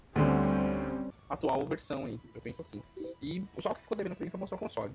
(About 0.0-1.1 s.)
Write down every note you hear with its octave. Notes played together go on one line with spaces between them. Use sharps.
D2 D3 G3 C4 C#4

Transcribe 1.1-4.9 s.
atual versão aí, eu penso assim. E só que ficou devendo pra mim foi mostrar o console.